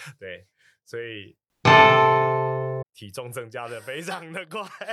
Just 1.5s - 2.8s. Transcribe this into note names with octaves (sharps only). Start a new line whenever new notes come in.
C3 A4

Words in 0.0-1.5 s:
对，所以。